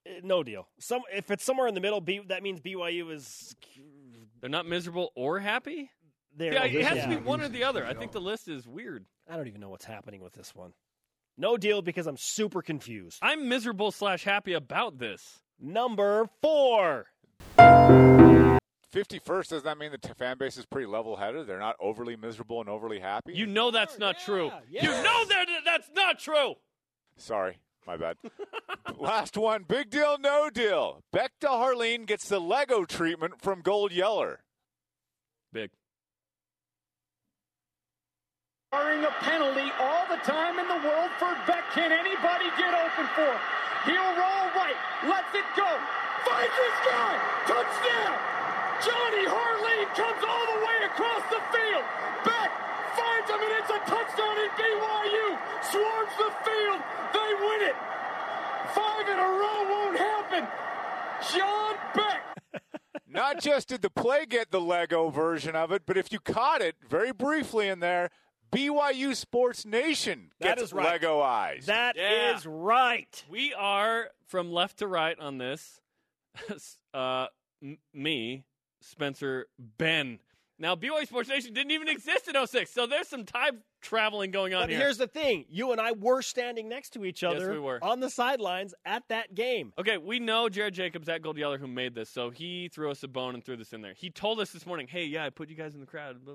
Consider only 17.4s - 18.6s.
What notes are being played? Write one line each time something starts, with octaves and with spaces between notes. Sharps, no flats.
F1 F5
C3
E2